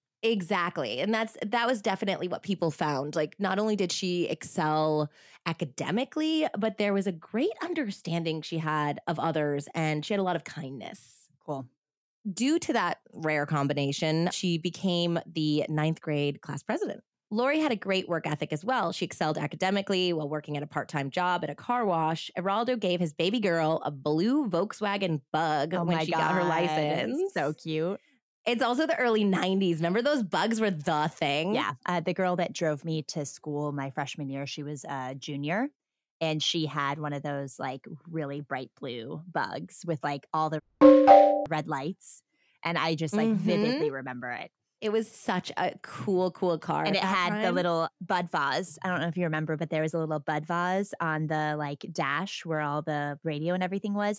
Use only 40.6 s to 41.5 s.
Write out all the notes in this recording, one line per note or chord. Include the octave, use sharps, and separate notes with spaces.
D4 C5 C#5
C#5 D5 F5 G5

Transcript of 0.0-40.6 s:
Exactly. And that's that was definitely what people found. Like not only did she excel academically, but there was a great understanding she had of others and she had a lot of kindness. Cool. Due to that rare combination, she became the ninth grade class president. Lori had a great work ethic as well. She excelled academically while working at a part time job at a car wash. Eraldo gave his baby girl a blue Volkswagen bug oh when she God. got her license. So cute. It's also the early 90s. Remember those bugs were the thing? Yeah. Uh, the girl that drove me to school my freshman year, she was a junior and she had one of those like really bright blue bugs with like all the